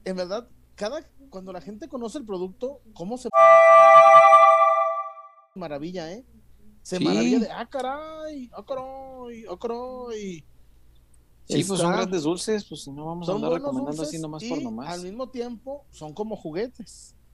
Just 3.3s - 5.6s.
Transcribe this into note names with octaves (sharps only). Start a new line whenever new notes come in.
E5 G5 D6